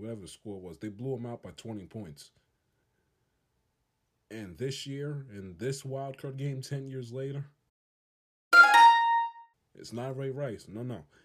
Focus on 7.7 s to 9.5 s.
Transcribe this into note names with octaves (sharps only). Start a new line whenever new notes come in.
F5
G#5
A#5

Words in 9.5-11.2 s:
it's not Ray Rice. No, no.